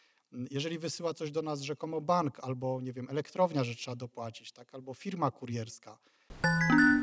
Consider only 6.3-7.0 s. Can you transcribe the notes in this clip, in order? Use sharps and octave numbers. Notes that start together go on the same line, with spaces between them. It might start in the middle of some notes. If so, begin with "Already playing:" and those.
E3 F#6 A6
G#6 B6
B3 D4
F#6 A6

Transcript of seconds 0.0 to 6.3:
Jeżeli wysyła coś do nas rzekomo bank albo, nie wiem, elektrownia, że trzeba dopłacić, tak, albo firma kurierska,